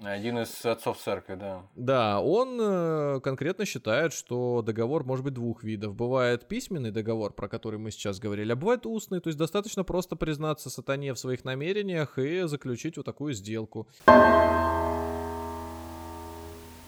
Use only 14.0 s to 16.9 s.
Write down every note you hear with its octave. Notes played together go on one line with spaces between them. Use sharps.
E2 D#5 E5 A5 C6 G6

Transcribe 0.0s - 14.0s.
Один из отцов церкви, да. Да, он э, конкретно считает, что договор может быть двух видов. Бывает письменный договор, про который мы сейчас говорили, а бывает устный, то есть достаточно просто признаться сатане в своих намерениях и заключить вот такую сделку.